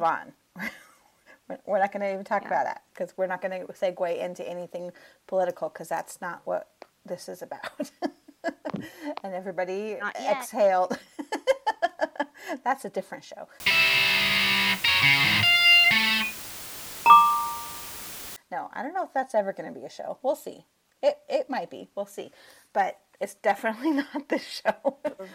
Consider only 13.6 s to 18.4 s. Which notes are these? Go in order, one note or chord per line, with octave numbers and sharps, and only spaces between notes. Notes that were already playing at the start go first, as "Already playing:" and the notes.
G3 E5
A#4 C#5
C#3
G#2 E3
F5
A3
A#5 D6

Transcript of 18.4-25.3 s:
No, I don't know if that's ever going to be a show. We'll see. It it might be. We'll see. But it's definitely not this show.